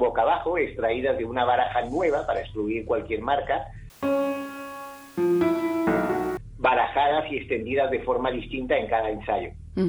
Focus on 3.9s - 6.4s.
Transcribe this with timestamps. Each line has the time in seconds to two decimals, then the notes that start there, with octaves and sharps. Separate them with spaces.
4.03 C#4
5.17 F3
5.41 E4
5.87 B1
6.09 F#4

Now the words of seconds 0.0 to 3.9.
boca abajo, extraídas de una baraja nueva para excluir cualquier marca,